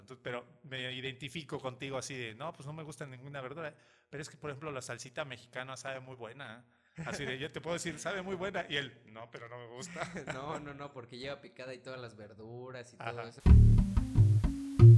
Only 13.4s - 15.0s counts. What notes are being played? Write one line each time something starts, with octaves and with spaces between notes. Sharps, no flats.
D1 D2
G3
C4
G#2 B2
C#4
A#2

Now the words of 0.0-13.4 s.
Entonces, pero me identifico contigo así de, no, pues no me gusta ninguna verdura. Pero es que, por ejemplo, la salsita mexicana sabe muy buena. Así de, yo te puedo decir, sabe muy buena. Y él, no, pero no me gusta. No, no, no, porque lleva picada y todas las verduras y todo eso.